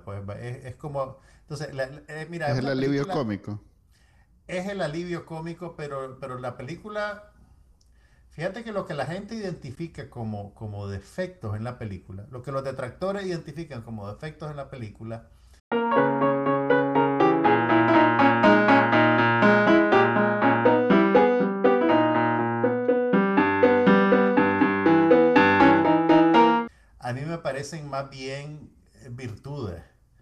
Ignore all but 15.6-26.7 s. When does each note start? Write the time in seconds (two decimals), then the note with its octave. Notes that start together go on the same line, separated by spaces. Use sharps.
15.72 A#3 A#4
15.91 C#5
15.96 C#3 B4
16.21 C#3 C#5
16.46 C#3 C#5
16.70 C#3 B4
16.95 C#3 A#4
17.20 E3 G4
17.44 A#2 G#4
17.69 A#2 E4
17.88 E4
17.94 A#2 D#4
18.19 A#2 C#4
18.43 G#3 D#4
18.68 A#2 C#4
18.92 A#2 D#4
19.18 A#2
19.42 G#3
19.66 G#3 E4
19.92 A#2 G4
20.16 G#3
20.42 A#2 C#4
20.65 B3 D#4
20.90 G3 E4
21.15 B3 G#4
21.40 G3
21.64 B3 G4
21.81 E4
21.89 A#2 D#4
22.14 A#2
22.38 A#2
22.63 B3
22.88 B3
23.13 G3
23.37 G2
23.63 B3
23.86 G3
24.12 B3
24.37 G2
24.61 G2
24.86 E3
25.11 B3
25.36 G2
25.60 E3 C#4
25.84 E3 D#4
26.09 E3 D#4
26.34 A#3 A#4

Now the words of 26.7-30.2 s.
a mí me parecen más bien eh, virtudes.